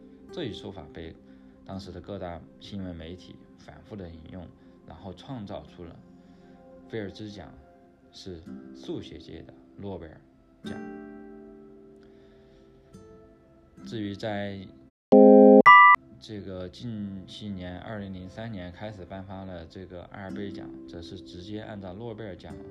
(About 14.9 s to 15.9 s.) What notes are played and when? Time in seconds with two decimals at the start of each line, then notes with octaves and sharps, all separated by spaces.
15.12 G#3 C4
15.66 B5 D6 B6